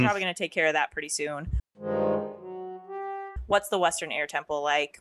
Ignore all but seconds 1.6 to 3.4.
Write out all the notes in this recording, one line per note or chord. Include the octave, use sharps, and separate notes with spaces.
G2 D#3 F3 G#3
F#3
G4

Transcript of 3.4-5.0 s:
What's the Western Air Temple like?